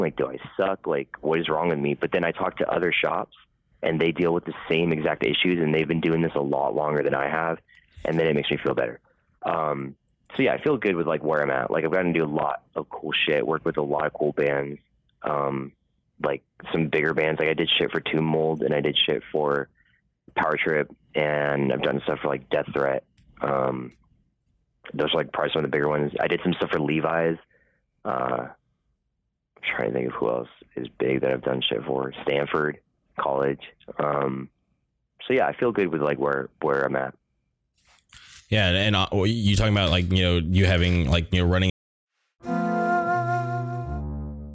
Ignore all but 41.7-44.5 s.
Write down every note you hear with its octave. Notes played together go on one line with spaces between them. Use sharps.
F3 A3 B3 F4
B2
D2